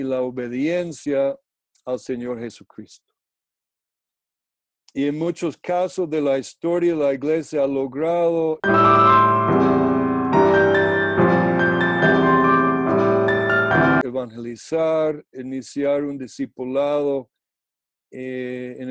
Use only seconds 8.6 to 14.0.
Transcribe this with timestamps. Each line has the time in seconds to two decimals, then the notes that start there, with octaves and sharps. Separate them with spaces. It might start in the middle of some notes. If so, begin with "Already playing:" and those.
8.64 A2 G3 G6
8.74 E6
8.84 D6
8.95 E6
9.06 C6
9.48 E2 C3 G3
10.32 G2 E3 G3 A#5
10.54 G6
10.75 A6
11.17 C2 A#2 F3
11.59 G6
11.81 A6
12.02 E2 C3 E3 G3 G6
12.22 C6
12.44 D6
12.86 A2 G3
13.28 A6
13.50 F6
13.71 D2 C3 E3 G6